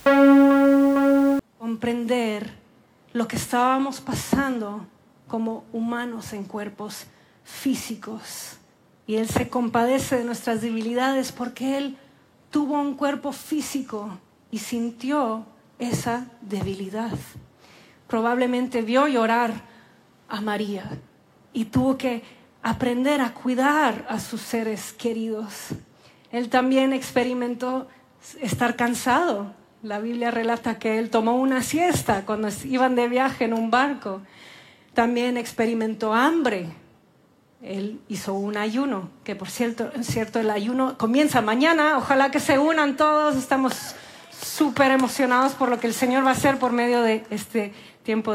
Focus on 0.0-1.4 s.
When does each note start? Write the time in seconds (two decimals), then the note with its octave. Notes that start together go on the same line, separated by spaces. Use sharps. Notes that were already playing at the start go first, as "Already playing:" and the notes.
0.06 C#4
0.50 C#4
0.96 C#4